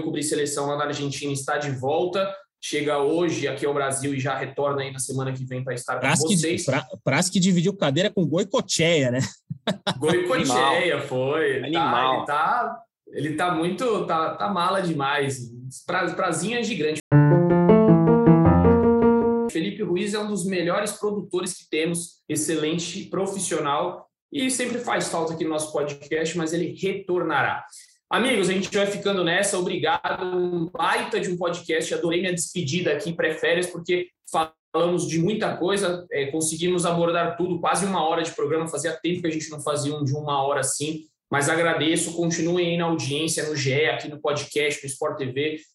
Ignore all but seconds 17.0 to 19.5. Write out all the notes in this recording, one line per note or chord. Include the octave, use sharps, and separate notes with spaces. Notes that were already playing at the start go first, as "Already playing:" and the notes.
D3
F3
F3
A3
E3
A#3
E3
F2
A#3
A#3
A#3
A#3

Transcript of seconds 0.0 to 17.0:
cobrir seleção lá na Argentina, está de volta. Chega hoje aqui ao Brasil e já retorna aí na semana que vem para estar Praz com vocês. Que, Praz que dividiu cadeira com Goicocheia, né? Goicocheia, foi. Animal. Tá, ele, tá, ele tá muito. Tá, tá mala demais prazinha gigante.